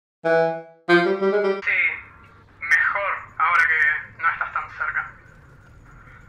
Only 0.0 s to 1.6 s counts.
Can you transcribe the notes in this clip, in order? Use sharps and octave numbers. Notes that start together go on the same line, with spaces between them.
E3
F3
G3
G3
G#3
G3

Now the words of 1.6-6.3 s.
Sí, mejor ahora que no estás tan cerca.